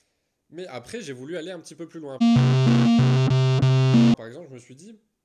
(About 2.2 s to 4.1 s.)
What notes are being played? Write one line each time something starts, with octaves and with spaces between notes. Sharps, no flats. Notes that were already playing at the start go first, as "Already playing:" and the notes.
Already playing: A#3
C3
A#3
C3
C3
C3
A#3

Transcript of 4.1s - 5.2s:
Par exemple, je me suis dit,